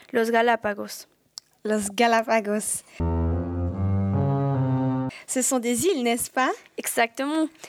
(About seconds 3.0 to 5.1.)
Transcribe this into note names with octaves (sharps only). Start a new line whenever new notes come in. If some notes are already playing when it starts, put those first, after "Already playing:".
Already playing: E2
F2
G2
C#3
C3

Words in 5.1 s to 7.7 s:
Ce sont des îles, n'est-ce pas? Exactement.